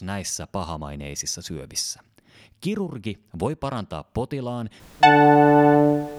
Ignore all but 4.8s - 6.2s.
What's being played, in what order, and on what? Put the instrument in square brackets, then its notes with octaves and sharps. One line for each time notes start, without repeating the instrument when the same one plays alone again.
[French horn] D3 [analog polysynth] F#5 A5